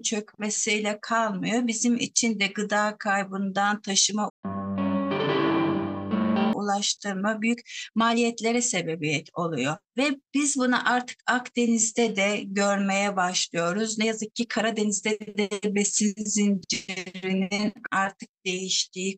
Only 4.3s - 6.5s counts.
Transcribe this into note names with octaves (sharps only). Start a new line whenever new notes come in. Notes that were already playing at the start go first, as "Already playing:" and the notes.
G2
C#4
D3 G4
A4
E4 G4
G2
G2
A3
G4